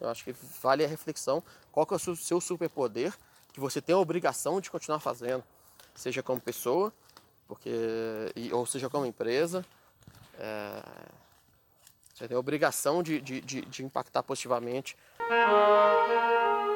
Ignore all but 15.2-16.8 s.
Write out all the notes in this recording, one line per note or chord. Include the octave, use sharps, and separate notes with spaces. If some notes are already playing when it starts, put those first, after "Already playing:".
Already playing: A#4
A#3
G#3 G#4
A#4
A#3
G#4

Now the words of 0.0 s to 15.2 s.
Eu acho que vale a reflexão, qual que é o seu superpoder que você tem a obrigação de continuar fazendo? Seja como pessoa, porque ou seja como empresa, é, você tem a obrigação de, de, de, de impactar positivamente